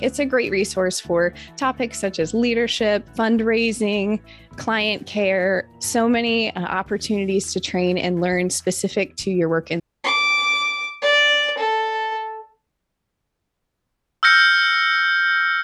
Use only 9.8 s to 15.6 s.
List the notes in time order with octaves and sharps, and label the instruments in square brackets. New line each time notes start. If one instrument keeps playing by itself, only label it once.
[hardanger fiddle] D6
D5
A4
[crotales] E6 F6 G6 A#6 C#7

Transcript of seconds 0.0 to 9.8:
It's a great resource for topics such as leadership, fundraising, client care, so many uh, opportunities to train and learn specific to your work in